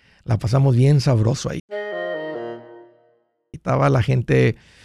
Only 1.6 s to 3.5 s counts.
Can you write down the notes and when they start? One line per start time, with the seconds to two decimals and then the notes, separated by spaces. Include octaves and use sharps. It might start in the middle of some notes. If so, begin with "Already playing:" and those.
1.71 G#3 D#5
1.93 F3
2.14 D#3
2.35 A#2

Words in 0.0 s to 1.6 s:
la pasamos bien sabroso ahí.